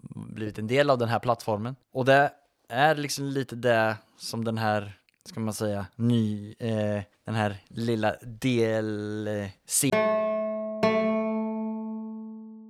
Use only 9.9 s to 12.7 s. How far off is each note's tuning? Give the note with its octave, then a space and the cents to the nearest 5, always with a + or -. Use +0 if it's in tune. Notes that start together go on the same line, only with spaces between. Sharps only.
A3 -25
A3 +0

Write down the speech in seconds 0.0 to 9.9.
blivit en del av den här plattformen. Och det är liksom lite det som den här, ska man säga, ny, eh, den här lilla delserien